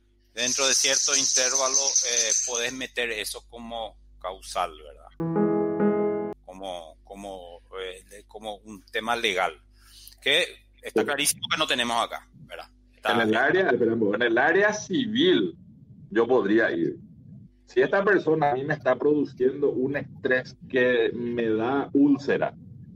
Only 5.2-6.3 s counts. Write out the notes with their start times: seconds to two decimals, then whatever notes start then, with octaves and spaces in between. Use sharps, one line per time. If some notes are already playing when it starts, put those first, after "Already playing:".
Already playing: E3
5.36 G#3
5.80 G#3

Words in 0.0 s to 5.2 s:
dentro de cierto intervalo, eh, puedes meter eso como causal, ¿verdad?